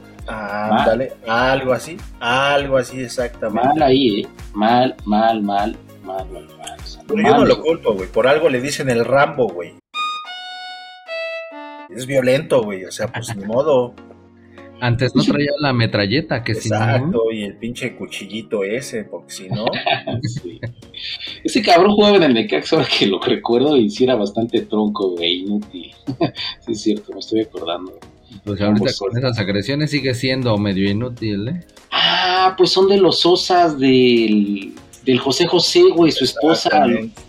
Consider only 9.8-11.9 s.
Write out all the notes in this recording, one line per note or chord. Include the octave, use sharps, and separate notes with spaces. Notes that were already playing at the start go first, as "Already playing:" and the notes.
D#6
F#5
E5
D4